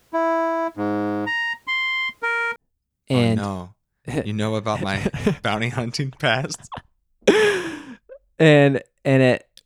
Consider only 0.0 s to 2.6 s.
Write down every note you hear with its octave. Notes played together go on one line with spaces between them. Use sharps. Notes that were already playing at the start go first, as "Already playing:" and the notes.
E4
G#2
A#5
C6
A#4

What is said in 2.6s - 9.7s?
And oh no. You know about my bounty hunting past? and and it